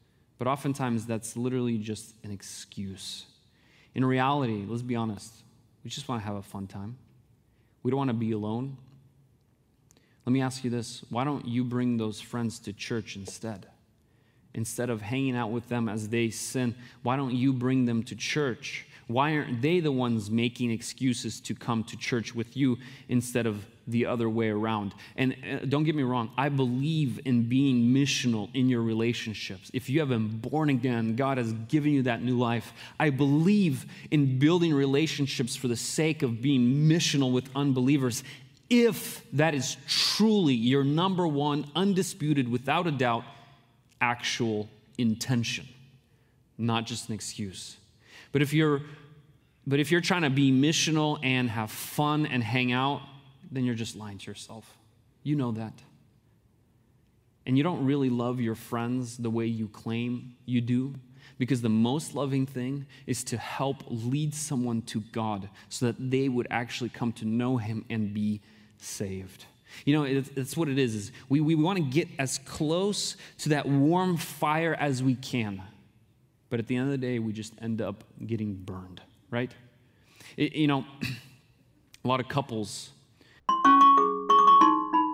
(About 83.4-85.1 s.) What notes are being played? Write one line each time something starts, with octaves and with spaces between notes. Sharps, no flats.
C6
C#4 C#6
C#6
G#4 D6
G#4 C#6
D6
C#6
D#4 C6
D#4 B5